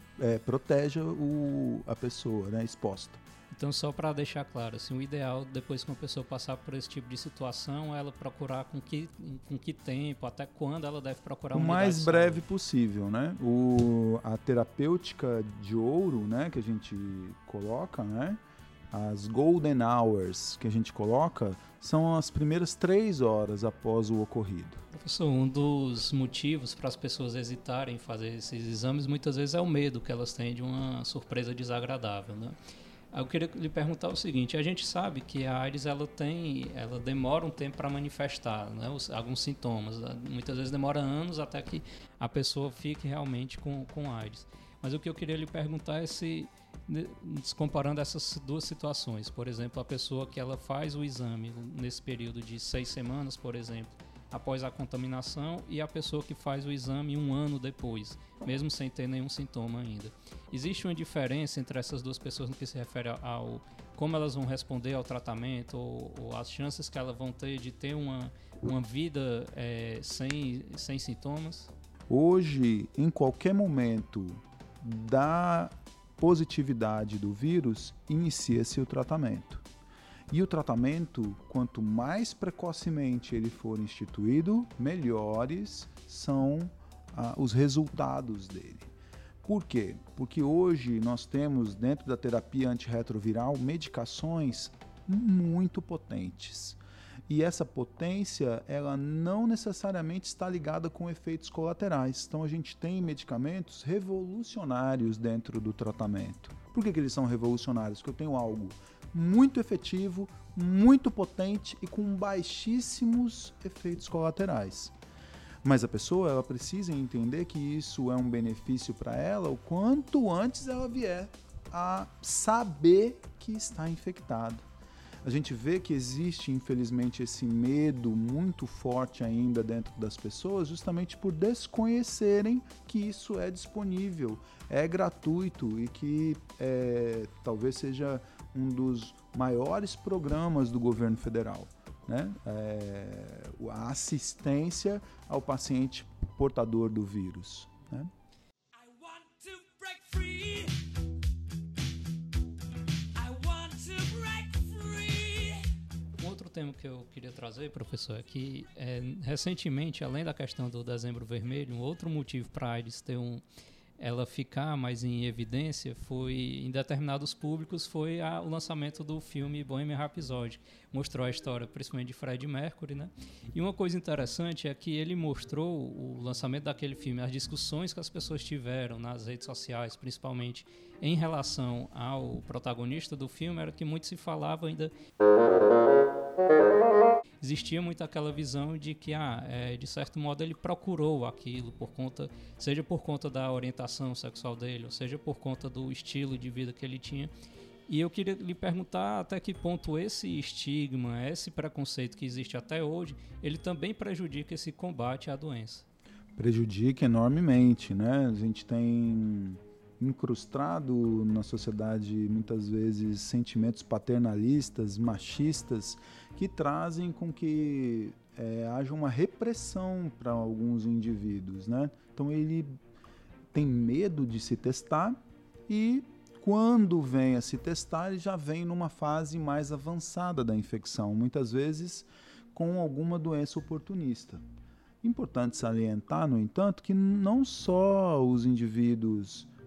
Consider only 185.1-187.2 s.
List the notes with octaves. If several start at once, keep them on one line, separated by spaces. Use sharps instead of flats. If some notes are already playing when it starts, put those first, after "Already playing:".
G#2
A#2
F#2
G#2
A#2
C#3
F#3
D#3
G#2
G#3
A#3
G#3
A#3